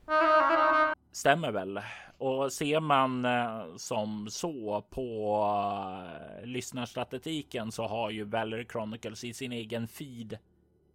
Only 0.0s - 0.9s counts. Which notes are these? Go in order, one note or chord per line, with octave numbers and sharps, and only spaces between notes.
D#4
E4
D#4
C#4
E4
D#4
D#4